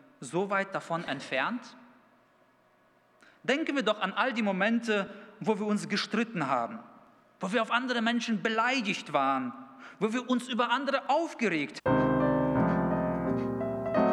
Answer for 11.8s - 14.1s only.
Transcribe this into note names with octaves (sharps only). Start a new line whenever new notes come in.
C#2 C3 D#3 C5
D5
C#2 C3 F3 A3
D#5
A#2 G3 C4
E5
E5
F#3 A3 C4 D#5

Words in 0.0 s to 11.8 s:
so weit davon entfernt? Denken wir doch an all die Momente, wo wir uns gestritten haben, wo wir auf andere Menschen beleidigt waren, wo wir uns über andere aufgeregt